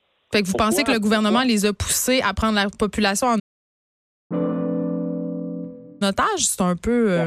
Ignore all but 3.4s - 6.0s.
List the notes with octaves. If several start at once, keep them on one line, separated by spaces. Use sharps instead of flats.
F3 A3 C4 D4 B4 D5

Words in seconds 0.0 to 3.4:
Fait que vous pensez que le gouvernement les a poussés à prendre la population en